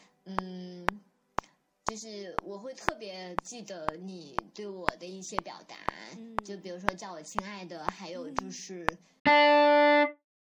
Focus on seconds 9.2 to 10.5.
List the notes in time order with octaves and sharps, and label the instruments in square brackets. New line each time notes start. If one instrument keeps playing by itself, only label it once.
[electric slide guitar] D4